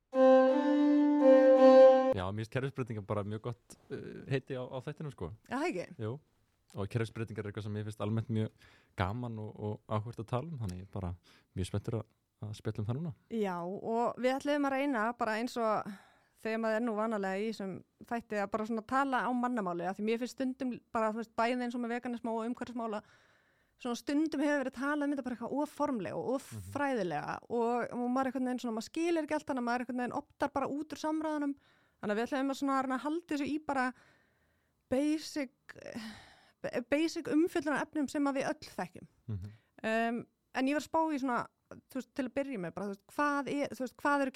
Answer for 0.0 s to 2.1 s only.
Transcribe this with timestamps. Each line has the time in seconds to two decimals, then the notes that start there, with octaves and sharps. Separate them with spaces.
0.14 C4
0.50 D4
1.21 C4
1.56 C4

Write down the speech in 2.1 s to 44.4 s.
Já, mér finnst kerfisbreytingar bara mjög gott uh, heiti á, á þættinu sko. Já, það ekki? Jú. Og kerfisbreytingar er eitthvað sem mér finnst almennt mjög gaman og, og áhvert að tala um. Þannig ég er bara mjög spenntur að, spjalla um það núna. Já, og við ætlum að reyna bara eins og þegar maður er nú vanalega í sem þætti að bara svona tala á mannamáli af því mér finnst stundum bara, þú veist, bæðið eins og með veganism og umhverfismála svona stundum hefur verið talað um þetta bara eitthvað oformlega og ofræðilega og, og maður er einhvern veginn svona, maður skilir ekki allt þannig að maður er einhvern veginn optar bara út úr samræðunum. Þannig að við ætlum að svona halda þessu í bara basic basic umfyllunar efnum sem að við öll þekkjum. Mm -hmm. um, en ég var að spá í svona þú veist, til að byrja með bara, þú veist, hvað, er, þú veist, hvað eru